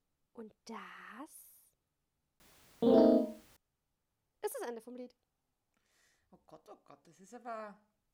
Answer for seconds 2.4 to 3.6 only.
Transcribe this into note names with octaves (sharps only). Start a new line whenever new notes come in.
A3 A#3 C4 D#4 E4